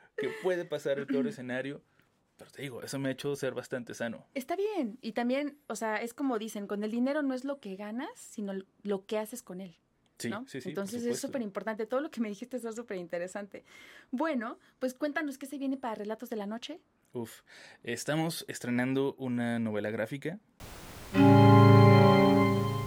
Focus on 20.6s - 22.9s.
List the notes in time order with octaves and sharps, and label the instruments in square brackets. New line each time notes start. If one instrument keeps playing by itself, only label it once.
[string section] A2 C#3 C6 [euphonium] G3 [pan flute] C#4